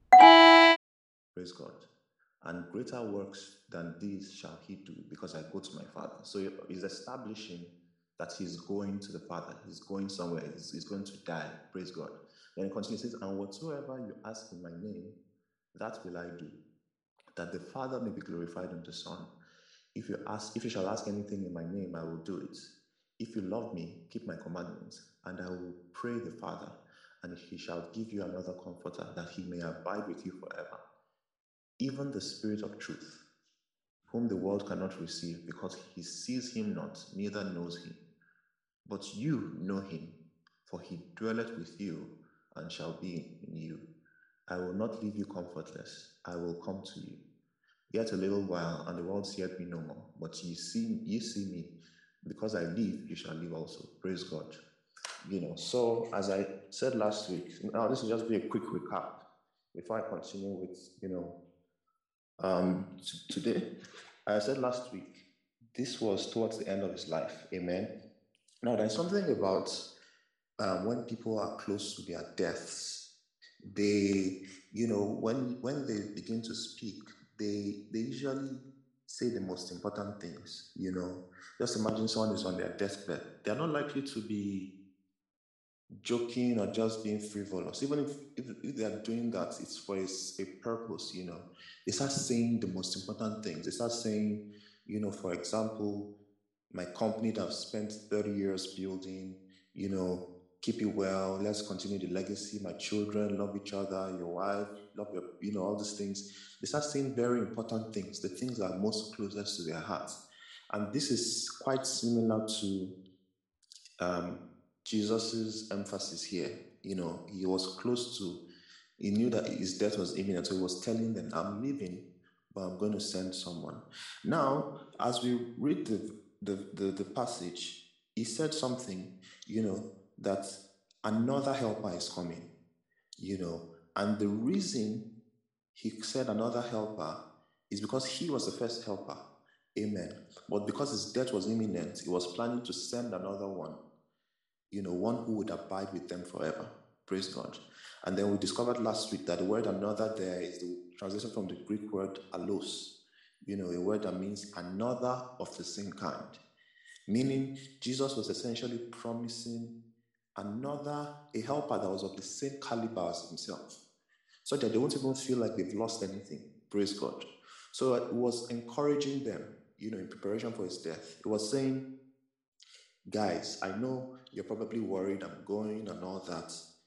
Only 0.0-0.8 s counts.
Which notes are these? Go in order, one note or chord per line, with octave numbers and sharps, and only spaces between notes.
F#5
E4 G#5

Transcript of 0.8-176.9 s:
Praise God. And greater works than these shall he do, because I go to my Father. So he's establishing that he's going to the Father. He's going somewhere. He's, he's going to die. Praise God. Then he continues, says, And whatsoever you ask in my name, that will I do, that the Father may be glorified in the Son. If you ask, if you shall ask anything in my name, I will do it. If you love me, keep my commandments, and I will pray the Father, and he shall give you another comforter, that he may abide with you forever. Even the Spirit of truth, whom the world cannot receive, because he sees him not, neither knows him. But you know him, for he dwelleth with you and shall be in you. I will not leave you comfortless, I will come to you. Yet a little while, and the world seeth me no more. But ye see, ye see me, because I live, you shall live also. Praise God. You know, so as I said last week, now this will just be a quick recap before I continue with, you know, um, t- today. I said last week, this was towards the end of his life. Amen. Now, there's something about um, when people are close to their deaths, they, you know, when when they begin to speak, they they usually say the most important things. You know, just imagine someone is on their deathbed; they're not likely to be joking or just being frivolous. Even if, if, if they are doing that, it's for a, a purpose. You know, they start saying the most important things. They start saying, you know, for example, my company that I've spent 30 years building, you know, keep it well, let's continue the legacy, my children love each other, your wife, love your, you know, all these things. They start saying very important things, the things that are most closest to their hearts. And this is quite similar to um, Jesus's emphasis here. You know, he was close to, he knew that his death was imminent, so he was telling them, I'm leaving, but I'm going to send someone. Now, as we read the, the, the, the passage, he said something, you know, that another helper is coming, you know, and the reason he said another helper is because he was the first helper. Amen. But because his death was imminent, he was planning to send another one, you know, one who would abide with them forever. Praise God. And then we discovered last week that the word another there is the translation from the Greek word allos, you know, a word that means another of the same kind. Meaning, Jesus was essentially promising another, a helper that was of the same caliber as himself, so that they won't even feel like they've lost anything. Praise God. So it was encouraging them, you know, in preparation for his death. It was saying, guys, I know you're probably worried I'm going and all that,